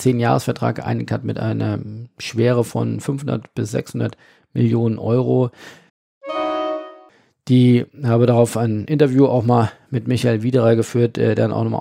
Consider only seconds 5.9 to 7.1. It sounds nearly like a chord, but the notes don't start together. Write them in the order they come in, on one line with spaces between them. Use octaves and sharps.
C#5 D#4 D#5 E4 F#4